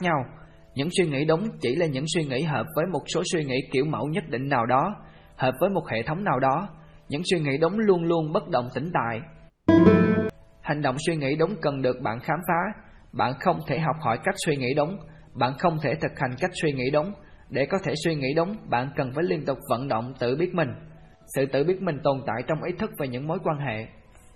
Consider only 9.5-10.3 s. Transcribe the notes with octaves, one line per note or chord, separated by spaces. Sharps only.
E4
F3
A3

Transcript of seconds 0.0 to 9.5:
nhau những suy nghĩ đúng chỉ là những suy nghĩ hợp với một số suy nghĩ kiểu mẫu nhất định nào đó, hợp với một hệ thống nào đó. Những suy nghĩ đúng luôn luôn bất động tĩnh tại.